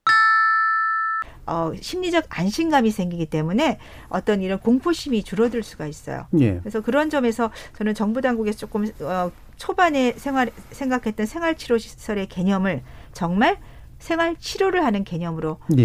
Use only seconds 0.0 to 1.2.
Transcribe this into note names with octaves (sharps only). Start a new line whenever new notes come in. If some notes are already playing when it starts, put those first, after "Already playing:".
E6 A6